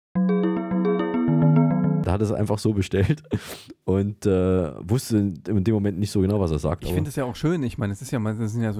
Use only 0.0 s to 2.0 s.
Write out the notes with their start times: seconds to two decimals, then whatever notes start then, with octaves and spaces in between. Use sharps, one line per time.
0.15 F#3
0.29 G#4
0.43 E4
0.57 B3
0.71 F#3
0.85 G#4
0.99 E4
1.14 B3
1.28 D#3
1.42 D#3
1.56 B3
1.71 F#3
1.84 D#3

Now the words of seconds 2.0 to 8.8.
der hat es einfach so bestellt und äh, wusste in dem Moment nicht so genau, was er sagt. Ich finde es ja auch schön, ich meine, es ist ja, das sind ja so